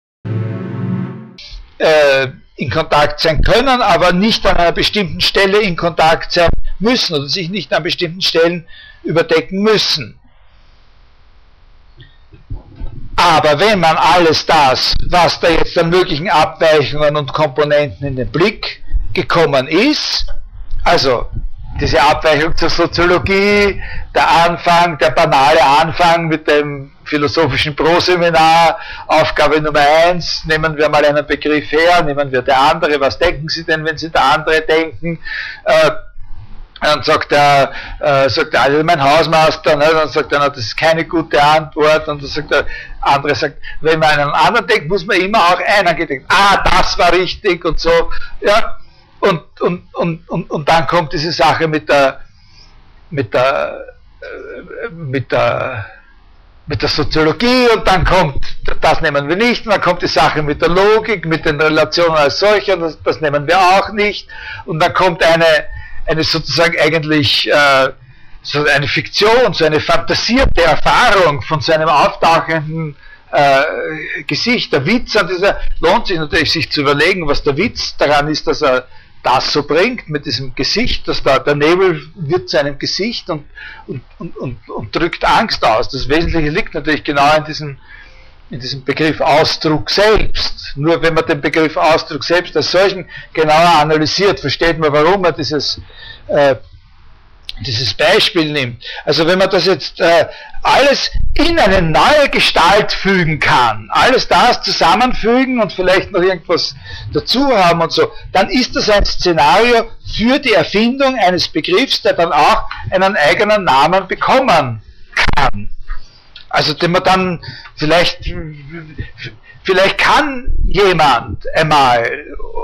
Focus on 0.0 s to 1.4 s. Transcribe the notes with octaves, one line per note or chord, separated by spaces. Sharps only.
A2 C3 F3 F#3 A3